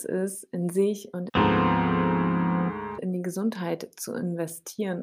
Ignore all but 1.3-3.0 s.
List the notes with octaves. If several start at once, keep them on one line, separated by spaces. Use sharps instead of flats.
D2 G#2 F3 B3 C4 A4